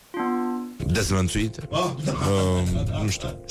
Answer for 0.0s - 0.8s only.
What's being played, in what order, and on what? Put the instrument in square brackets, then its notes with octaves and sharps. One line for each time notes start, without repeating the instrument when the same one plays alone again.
[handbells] F4
D4
B3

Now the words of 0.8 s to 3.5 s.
Dezlănțuite. Ah, da. Uh, nu știu.